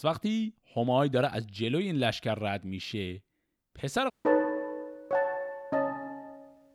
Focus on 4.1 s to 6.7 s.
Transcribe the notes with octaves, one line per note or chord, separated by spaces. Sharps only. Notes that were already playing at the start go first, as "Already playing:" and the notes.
D#4 A4 B4 C#5 A5
C#5 F#5 A5
C#4 D#5 A5